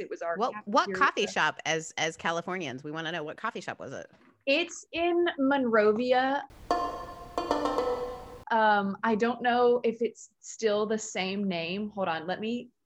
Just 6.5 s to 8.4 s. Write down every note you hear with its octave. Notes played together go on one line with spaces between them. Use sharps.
F4
F4
D4
C4
B3